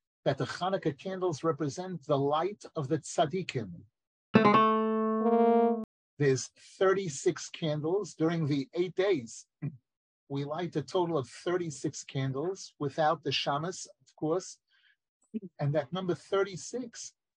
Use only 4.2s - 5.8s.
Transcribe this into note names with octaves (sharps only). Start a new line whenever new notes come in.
A3
G#3
A3
A#3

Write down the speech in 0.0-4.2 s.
that the Hanukkah candles represent the light of the tzaddikim.